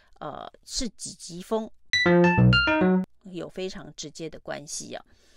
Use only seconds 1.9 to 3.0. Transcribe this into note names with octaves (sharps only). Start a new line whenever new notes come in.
B6
F3
A5
B1
F6
D#4
F#3